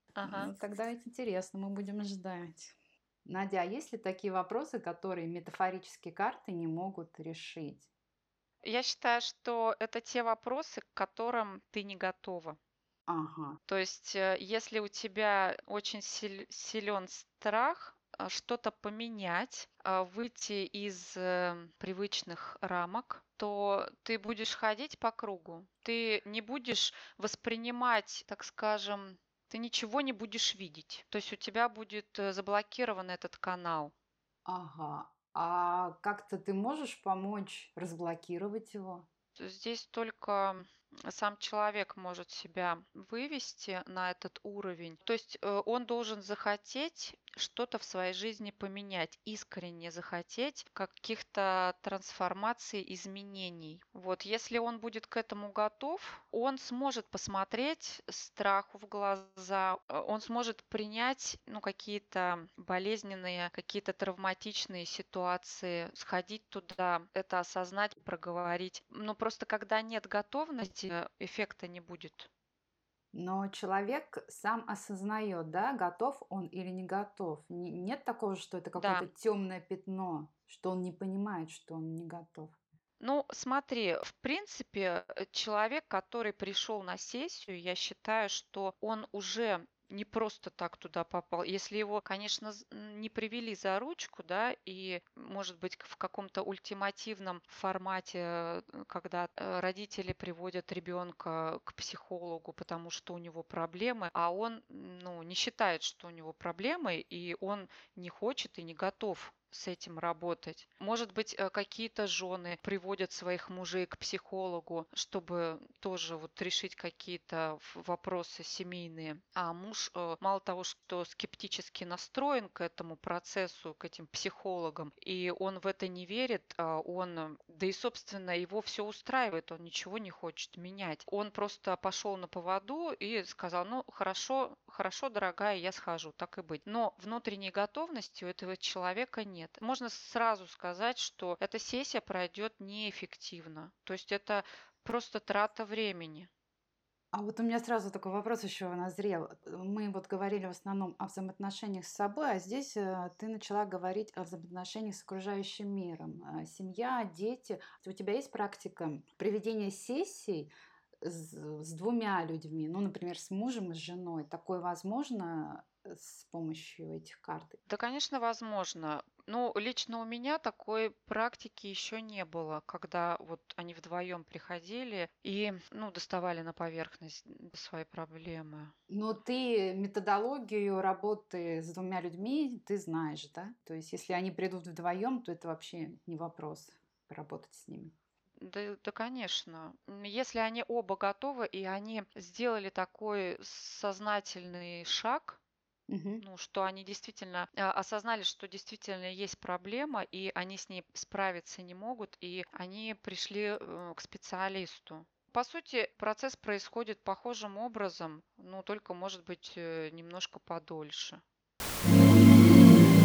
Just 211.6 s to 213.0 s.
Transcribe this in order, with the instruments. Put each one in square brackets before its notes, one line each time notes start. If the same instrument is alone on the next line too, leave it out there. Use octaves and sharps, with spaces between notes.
[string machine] G#2 F3 A#3 C#4 E4 C6
C#6
A2 E3 G3 C6